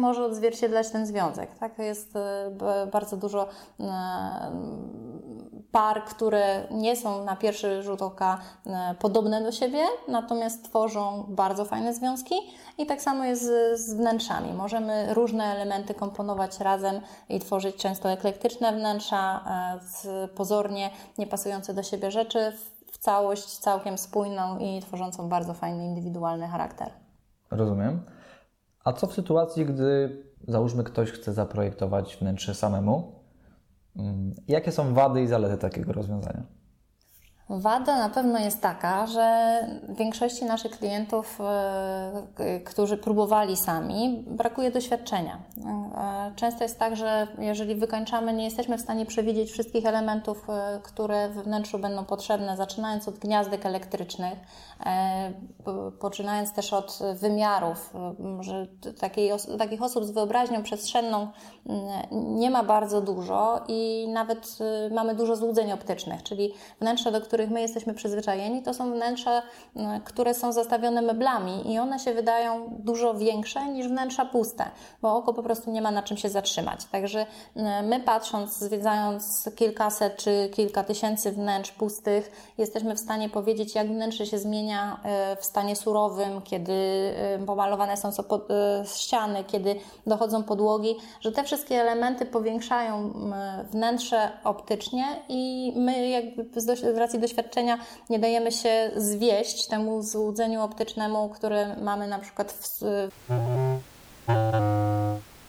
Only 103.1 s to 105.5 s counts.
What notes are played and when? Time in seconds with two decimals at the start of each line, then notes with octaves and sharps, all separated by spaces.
103.30 B2
103.39 A#2
103.47 B2
103.56 C3
104.28 A#2
104.34 A2
104.52 A2
104.59 G#2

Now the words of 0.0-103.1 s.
może odzwierciedlać ten związek. Tak? Jest e, bardzo dużo e, par, które nie są na pierwszy rzut oka e, podobne do siebie, natomiast tworzą bardzo fajne związki i tak samo jest z wnętrzami. Możemy różne elementy komponować razem i tworzyć często eklektyczne wnętrza, pozornie niepasujące do siebie rzeczy w całość całkiem spójną i tworzącą bardzo fajny, indywidualny charakter. Rozumiem. A co w sytuacji, gdy załóżmy ktoś chce zaprojektować wnętrze samemu? Mm, jakie są wady i zalety takiego rozwiązania? Wada na pewno jest taka, że większości naszych klientów, e, którzy próbowali sami, brakuje doświadczenia. E, często jest tak, że jeżeli wykończamy, nie jesteśmy w stanie przewidzieć wszystkich elementów, e, które w wnętrzu będą potrzebne, zaczynając od gniazdek elektrycznych, poczynając też od wymiarów, że takiej, takich osób z wyobraźnią przestrzenną nie ma bardzo dużo i nawet mamy dużo złudzeń optycznych, czyli wnętrze, do których których my jesteśmy przyzwyczajeni, to są wnętrza, które są zastawione meblami i one się wydają dużo większe niż wnętrza puste, bo oko po prostu nie ma na czym się zatrzymać. Także my patrząc, zwiedzając kilkaset czy kilka tysięcy wnętrz pustych, jesteśmy w stanie powiedzieć, jak wnętrze się zmienia e, w stanie surowym, kiedy e, pomalowane są e, ściany, kiedy dochodzą podłogi, że te wszystkie elementy powiększają wnętrze optycznie i my jakby z racji doświadczenia nie dajemy się zwieść temu złudzeniu optycznemu, które mamy na przykład w,